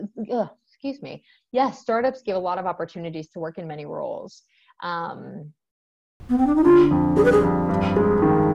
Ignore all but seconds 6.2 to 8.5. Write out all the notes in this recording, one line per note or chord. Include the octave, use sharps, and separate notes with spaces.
B3
C4
D4
D#4
D3 F4
F2
G3 G#4
B4
G#4
F2
G2
G#3
D#3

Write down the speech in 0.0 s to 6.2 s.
uh, excuse me. Yes startups give a lot of opportunities to work in many roles. Um,